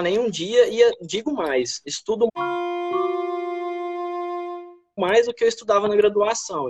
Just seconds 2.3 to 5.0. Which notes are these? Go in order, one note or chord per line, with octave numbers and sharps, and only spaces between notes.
F4 B5 C#6 F6
F#4 C#6 D6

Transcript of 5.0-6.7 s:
mais do que eu estudava na graduação,